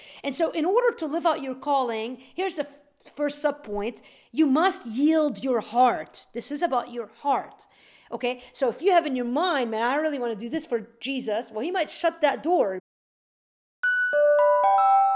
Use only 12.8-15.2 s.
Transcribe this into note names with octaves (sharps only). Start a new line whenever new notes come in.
F#6
D5
B5
G5
E6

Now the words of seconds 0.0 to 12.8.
And so in order to live out your calling, here's the first subpoint you must yield your heart. This is about your heart. Okay, so if you have in your mind, man, I really want to do this for Jesus, well, he might shut that door.